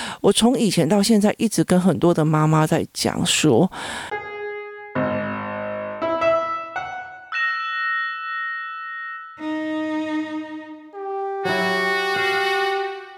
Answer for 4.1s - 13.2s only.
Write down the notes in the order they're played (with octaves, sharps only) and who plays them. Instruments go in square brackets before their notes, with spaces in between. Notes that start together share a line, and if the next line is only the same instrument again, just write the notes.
[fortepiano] G#4
G#1
E4
E5
F#5
[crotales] E6 F#6 A#6 E7
[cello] D#4
[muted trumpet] G4
[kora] F#3 E4 [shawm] F#4
[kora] F5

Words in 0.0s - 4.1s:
我从以前到现在一直跟很多的妈妈在讲说，